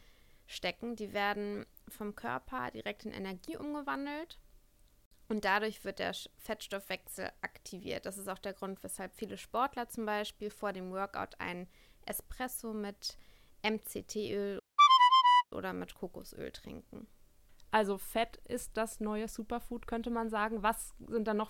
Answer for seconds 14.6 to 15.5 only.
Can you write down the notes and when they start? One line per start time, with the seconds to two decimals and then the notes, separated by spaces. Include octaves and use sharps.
14.79 D6
14.89 C6
14.99 B5
15.11 C6
15.24 B5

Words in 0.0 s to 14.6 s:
stecken, die werden vom Körper direkt in Energie umgewandelt und dadurch wird der Fettstoffwechsel aktiviert. Das ist auch der Grund, weshalb viele Sportler zum Beispiel vor dem Workout ein Espresso mit MCT-Öl